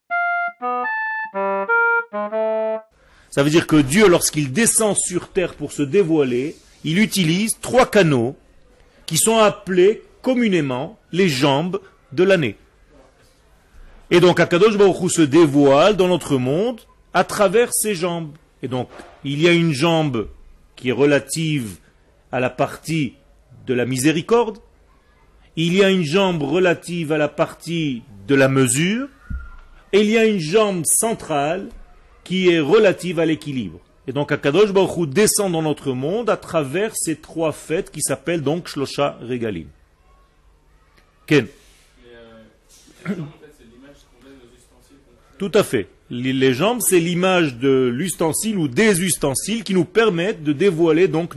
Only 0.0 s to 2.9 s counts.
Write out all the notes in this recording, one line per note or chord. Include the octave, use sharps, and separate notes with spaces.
F5
B3
A5
G3
A#4
G#3
A3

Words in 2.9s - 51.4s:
Ça veut dire que Dieu, lorsqu'il descend sur terre pour se dévoiler, il utilise trois canaux qui sont appelés communément les jambes de l'année. Et donc Akadosh Baruch Hu se dévoile dans notre monde à travers ses jambes. Et donc il y a une jambe qui est relative à la partie de la miséricorde, il y a une jambe relative à la partie de la mesure, et il y a une jambe centrale qui est relative à l'équilibre. Et donc Akadosh Baruch Hu descend dans notre monde à travers ces trois fêtes qui s'appellent donc Shlosha Regalim. Ken Tout à fait. Les jambes, c'est l'image de l'ustensile ou des ustensiles qui nous permettent de dévoiler donc